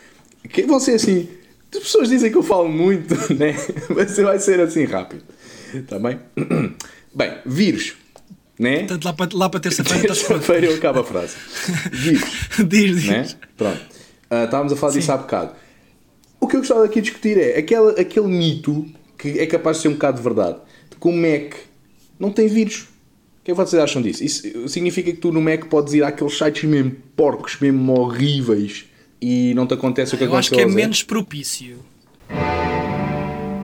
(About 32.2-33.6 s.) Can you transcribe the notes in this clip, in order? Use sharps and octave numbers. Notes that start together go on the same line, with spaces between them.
E2 D3 F3 B3 D4
D2 D3 G3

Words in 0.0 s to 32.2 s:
que vão ser assim. As pessoas dizem que eu falo muito, né? mas vai ser assim rápido. Está bem? Bem, vírus. Né? Portanto, lá para, lá para terça-feira. Terça-feira eu acabo a frase. Diz, diz. né? Pronto. Ah, estávamos a falar disso há bocado. O que eu gostava aqui de discutir é aquela, aquele mito que é capaz de ser um bocado de verdade. De que o Mac não tem vírus. O que é que vocês acham disso? Isso significa que tu no Mac podes ir àqueles sites mesmo porcos, mesmo horríveis e não te acontece o que Eu acho aconteceu que é menos propício.